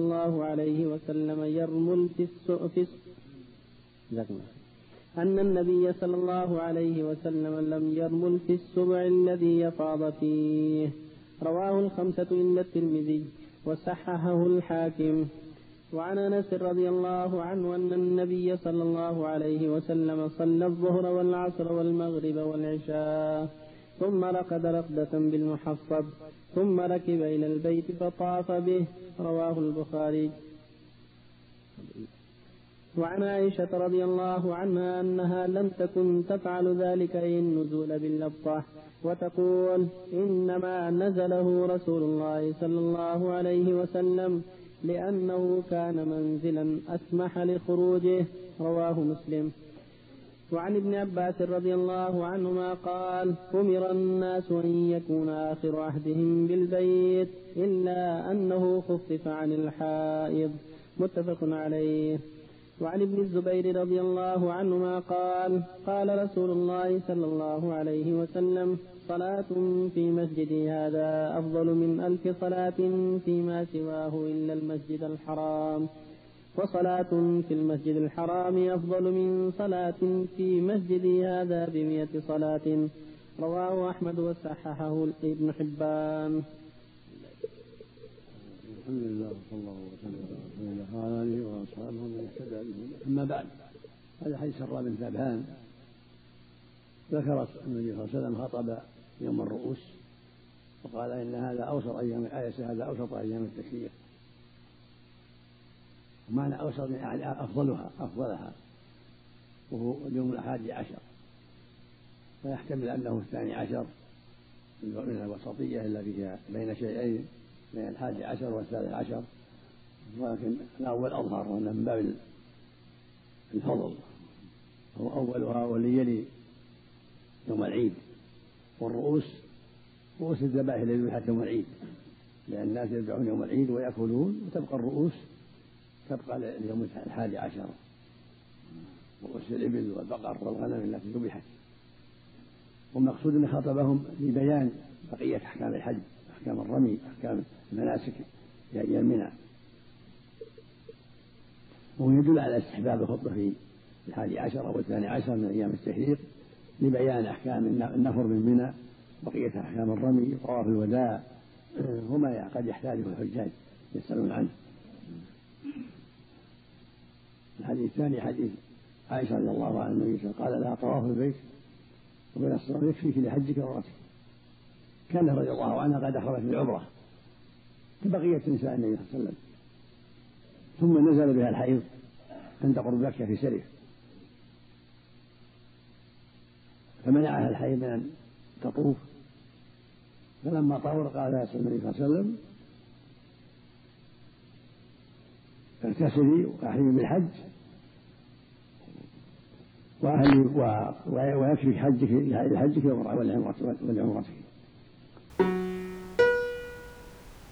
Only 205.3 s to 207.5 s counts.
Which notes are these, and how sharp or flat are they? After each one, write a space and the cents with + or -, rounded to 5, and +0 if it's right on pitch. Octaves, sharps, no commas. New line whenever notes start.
F#3 -5
B4 -30